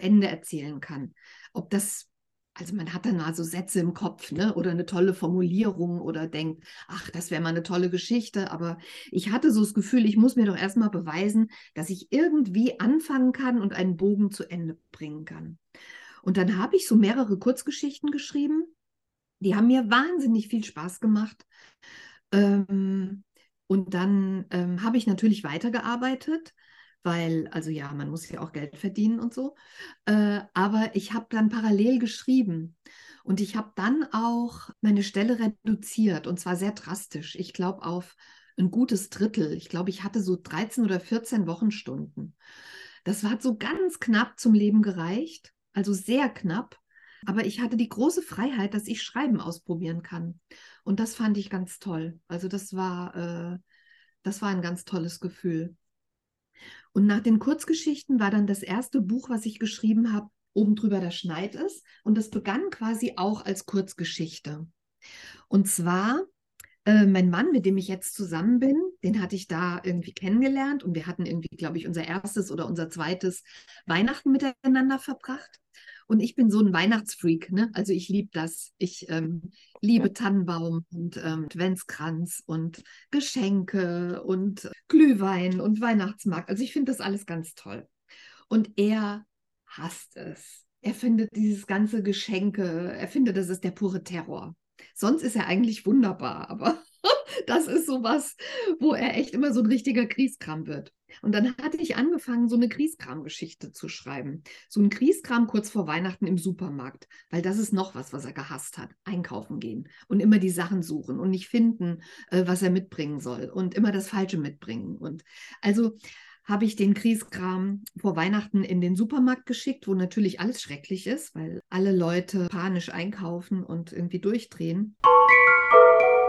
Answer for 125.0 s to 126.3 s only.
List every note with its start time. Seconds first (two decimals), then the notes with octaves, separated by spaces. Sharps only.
125.04 B4 A5 C6 C#6
125.29 B6 C#7 D7
125.47 F6
125.71 A4 B4 E5 A#5 D6
126.00 F#5 D7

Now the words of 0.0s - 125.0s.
Ende erzählen kann. Ob das, also man hat dann mal so Sätze im Kopf, ne? Oder eine tolle Formulierung oder denkt, ach, das wäre mal eine tolle Geschichte. Aber ich hatte so das Gefühl, ich muss mir doch erstmal beweisen, dass ich irgendwie anfangen kann und einen Bogen zu Ende bringen kann. Und dann habe ich so mehrere Kurzgeschichten geschrieben die haben mir wahnsinnig viel Spaß gemacht. Ähm, und dann ähm, habe ich natürlich weitergearbeitet, weil, also ja, man muss ja auch Geld verdienen und so. Äh, aber ich habe dann parallel geschrieben. Und ich habe dann auch meine Stelle reduziert und zwar sehr drastisch. Ich glaube auf ein gutes Drittel. Ich glaube, ich hatte so 13 oder 14 Wochenstunden. Das hat so ganz knapp zum Leben gereicht, also sehr knapp. Aber ich hatte die große Freiheit, dass ich Schreiben ausprobieren kann. Und das fand ich ganz toll. Also das war, äh, das war ein ganz tolles Gefühl. Und nach den Kurzgeschichten war dann das erste Buch, was ich geschrieben habe, oben drüber der Schneid ist. Und das begann quasi auch als Kurzgeschichte. Und zwar äh, mein Mann, mit dem ich jetzt zusammen bin, den hatte ich da irgendwie kennengelernt und wir hatten irgendwie, glaube ich, unser erstes oder unser zweites Weihnachten miteinander verbracht. Und ich bin so ein Weihnachtsfreak, ne? Also ich liebe das. Ich ähm, liebe Tannenbaum und ähm, Adventskranz und Geschenke und Glühwein und Weihnachtsmarkt. Also ich finde das alles ganz toll. Und er hasst es. Er findet dieses ganze Geschenke, er findet, das ist der pure Terror. Sonst ist er eigentlich wunderbar, aber das ist sowas, wo er echt immer so ein richtiger Kriegskram wird. Und dann hatte ich angefangen, so eine Kriegskram-Geschichte zu schreiben. So ein Kriegskram kurz vor Weihnachten im Supermarkt, weil das ist noch was, was er gehasst hat. Einkaufen gehen und immer die Sachen suchen und nicht finden, äh, was er mitbringen soll und immer das Falsche mitbringen. Und also habe ich den Kriegskram vor Weihnachten in den Supermarkt geschickt, wo natürlich alles schrecklich ist, weil alle Leute panisch einkaufen und irgendwie durchdrehen.